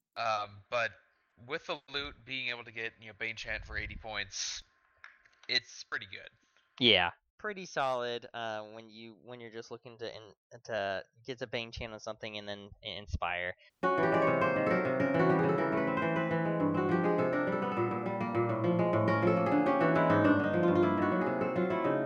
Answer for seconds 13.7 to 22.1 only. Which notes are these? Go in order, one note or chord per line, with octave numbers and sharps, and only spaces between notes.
C#4 F#4
E3
G4
G#3 D5
C#5
C3
A#3 C5
D#3
F#3 A4 A#4
C3
C#3 A#4
E3
F#4
G3 G4
C#3 G#4
A4
E3 A#4
A3 B4
C4
C5
E3
C4 B4
E3
G#3
G2
C4 F#4
F3 G4
G#3 G#4
C3 A4
D4 A#4
G3
A4
B3
A4
A#2
A#2
G3
A#3
A#2
A2
F3
G#3
A2
C#4 A#4
F3 A4
A#3
G#4
D3
C#4 G4
E3 F#4
G#3 E4
G#2 D#4
G2 D4
D3 D#4
F3
G2 F4
F4
A#3 E4
D#3 F#4
F#3
G#4
C3
C4 A4
F#3 F4
A3 E4
C#3 D#4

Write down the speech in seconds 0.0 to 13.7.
Um, but with the lute, being able to get you know Bane Chant for 80 points, it's pretty good. yeah, pretty solid. Uh, when you when you're just looking to in, to get a bane channel something and then inspire.